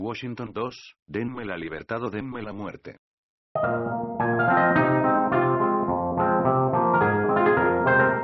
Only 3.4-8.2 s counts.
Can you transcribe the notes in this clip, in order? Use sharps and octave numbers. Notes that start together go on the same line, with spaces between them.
D#5
A#2 F5
A#3
A#2 G#5
F5
F3 C4
D#5
C3 D#4
G#3 C4
C3 F4
G#3 C4
F2
F3 G#3 C4
C3
F3 A#3
A#4
G#2 G#4
G#3 C4
F4
G#4
F2 A#4
C3 G#3 C4 C5
A#4